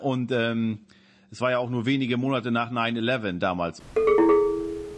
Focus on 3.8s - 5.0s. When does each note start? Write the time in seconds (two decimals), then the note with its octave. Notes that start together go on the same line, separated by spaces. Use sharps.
3.96 A4
4.07 G#4
4.18 E4
4.29 G#4